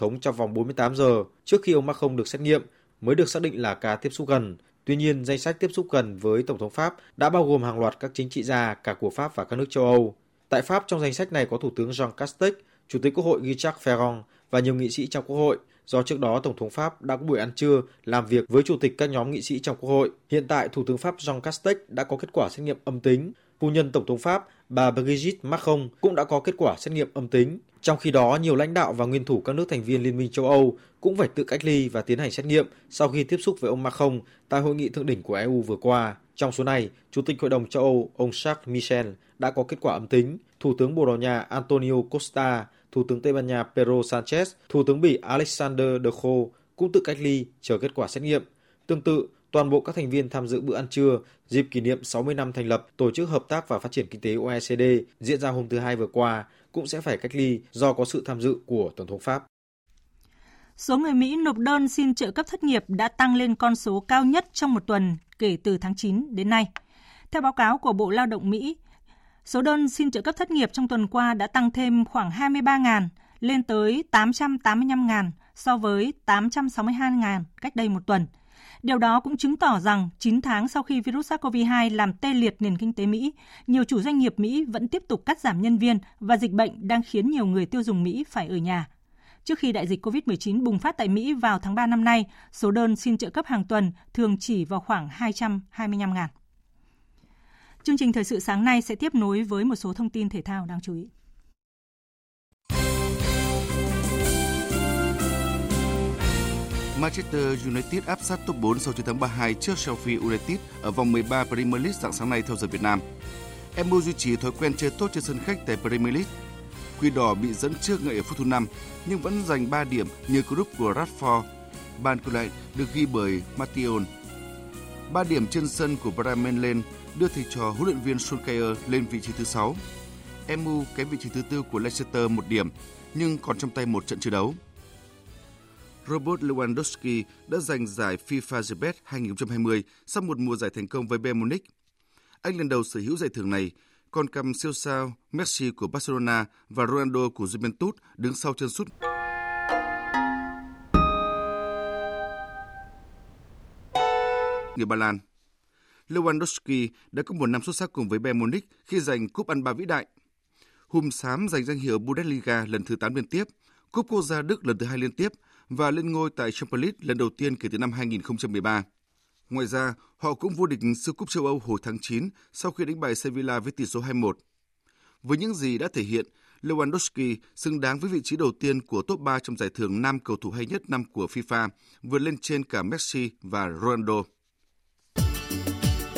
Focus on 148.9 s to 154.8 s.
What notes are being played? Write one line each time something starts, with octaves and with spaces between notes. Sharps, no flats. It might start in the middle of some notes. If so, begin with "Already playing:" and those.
F4 B4 G#5 D6
D#3 B3 F5
C4 G#4
G#3 C#4 G5 D#6
A4 B4 F#5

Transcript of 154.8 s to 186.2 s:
người Ba Lan. Lewandowski đã có một năm xuất sắc cùng với Bayern Munich khi giành cúp ăn ba vĩ đại. Hùm xám giành danh hiệu Bundesliga lần thứ 8 liên tiếp, cúp quốc gia Đức lần thứ hai liên tiếp và lên ngôi tại Champions League lần đầu tiên kể từ năm 2013. Ngoài ra, họ cũng vô địch siêu cúp châu Âu hồi tháng 9 sau khi đánh bại Sevilla với tỷ số 2-1. Với những gì đã thể hiện, Lewandowski xứng đáng với vị trí đầu tiên của top 3 trong giải thưởng nam cầu thủ hay nhất năm của FIFA, vượt lên trên cả Messi và Ronaldo.